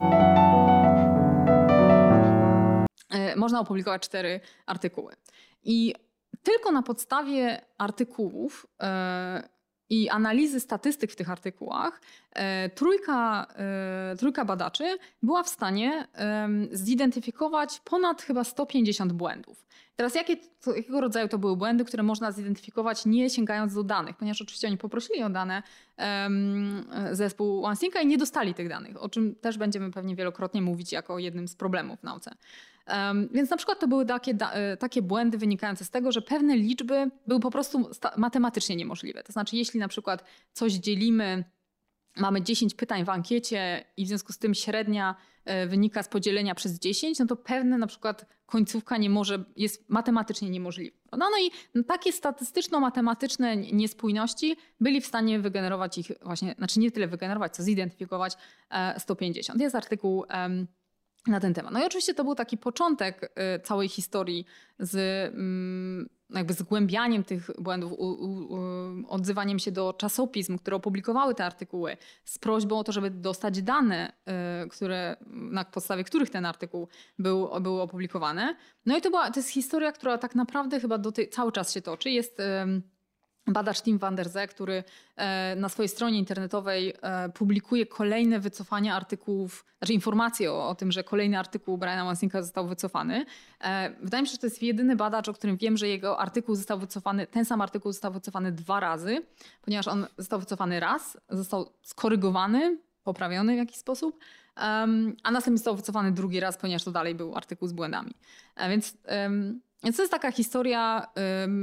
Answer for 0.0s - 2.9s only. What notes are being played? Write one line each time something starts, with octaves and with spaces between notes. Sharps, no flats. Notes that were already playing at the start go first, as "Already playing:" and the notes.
Already playing: F#2 E3 F#5 A5
E5
F#2 F#5
A5
B3 F#5
F#5
E2 E5
D3
B3 E5
D5
F#3
E5
A2
F#3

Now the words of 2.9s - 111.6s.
można opublikować cztery artykuły. I tylko na podstawie artykułów i analizy statystyk w tych artykułach, e, trójka, e, trójka badaczy była w stanie zidentyfikować ponad chyba 150 błędów. Teraz jakie, jakiego rodzaju to były błędy, które można zidentyfikować nie sięgając do danych, ponieważ oczywiście oni poprosili o dane zespół OneSynca i nie dostali tych danych, o czym też będziemy pewnie wielokrotnie mówić jako jednym z problemów w nauce. Więc na przykład to były takie, e, takie błędy wynikające z tego, że pewne liczby były po prostu matematycznie niemożliwe. To znaczy, jeśli na przykład coś dzielimy, mamy 10 pytań w ankiecie i w związku z tym średnia e, wynika z podzielenia przez 10, no to pewne na przykład końcówka nie może, jest matematycznie niemożliwa. No, no i takie statystyczno-matematyczne niespójności byli w stanie wygenerować ich właśnie, znaczy nie tyle wygenerować, co zidentyfikować 150. E, jest artykuł na ten temat. No i oczywiście to był taki początek y, całej historii z mm, jakby zgłębianiem tych błędów, u, u, odzywaniem się do czasopism, które opublikowały te artykuły, z prośbą o to, żeby dostać dane, y, które, na podstawie których ten artykuł był, był opublikowany. No i to, była, to jest historia, która tak naprawdę chyba do tej, cały czas się toczy. Jest badacz Tim van der Zee, który e, na swojej stronie internetowej e, publikuje kolejne wycofania artykułów, znaczy informacje o, o tym, że kolejny artykuł Briana Wansinka został wycofany. E, wydaje mi się, że to jest jedyny badacz, o którym wiem, że jego artykuł został wycofany, ten sam artykuł został wycofany dwa razy, ponieważ on został wycofany raz, został skorygowany, poprawiony w jakiś sposób, a następnie został wycofany drugi raz, ponieważ to dalej był artykuł z błędami. Więc, więc to jest taka historia